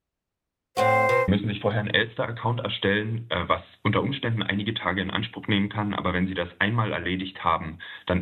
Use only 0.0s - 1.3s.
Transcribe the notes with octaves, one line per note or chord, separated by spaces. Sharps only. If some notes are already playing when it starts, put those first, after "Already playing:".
A2 C4 F#4 C5
B2